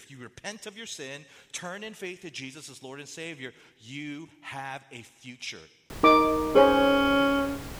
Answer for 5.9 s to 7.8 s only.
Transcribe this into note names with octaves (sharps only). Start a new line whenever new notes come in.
D#4 A#4 D6
C#4 G#4 C5 C#5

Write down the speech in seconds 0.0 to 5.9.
If you repent of your sin, turn in faith to Jesus as Lord and Savior, you have a future.